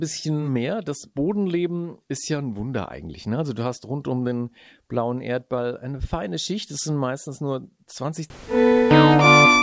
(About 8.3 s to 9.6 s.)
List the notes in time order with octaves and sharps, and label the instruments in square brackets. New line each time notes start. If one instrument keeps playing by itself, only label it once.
[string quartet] B3 A4 B4
[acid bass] D3 [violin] D#4
[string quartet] B3 D4 F4 [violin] D6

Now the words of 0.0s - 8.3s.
bisschen mehr. Das Bodenleben ist ja ein Wunder eigentlich. Ne? Also du hast rund um den blauen Erdball eine feine Schicht. Es sind meistens nur 20